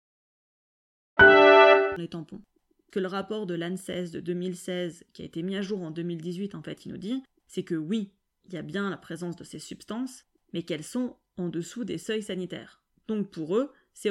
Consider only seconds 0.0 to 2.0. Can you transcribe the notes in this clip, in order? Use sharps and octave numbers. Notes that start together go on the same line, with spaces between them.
D4 G4 E5 F#6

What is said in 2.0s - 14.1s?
les tampons. Que le rapport de l'ANSES de 2016, qui a été mis à jour en 2018, en fait, il nous dit, c'est que oui, il y a bien la présence de ces substances, mais qu'elles sont en dessous des seuils sanitaires. Donc pour eux, c'est